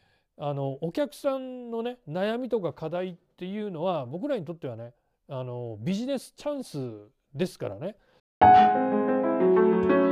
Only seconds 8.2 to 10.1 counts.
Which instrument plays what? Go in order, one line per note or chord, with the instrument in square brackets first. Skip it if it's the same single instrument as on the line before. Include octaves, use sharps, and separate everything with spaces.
[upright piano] G#3 [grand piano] F#5 G#5
[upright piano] G#3
C4
G#3
C4
E4
F#3
A3
F#3
C#4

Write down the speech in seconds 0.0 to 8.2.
あのお客さんのね悩みとか課題っていうのは僕らにとってはねあのビジネスチャンスですからね。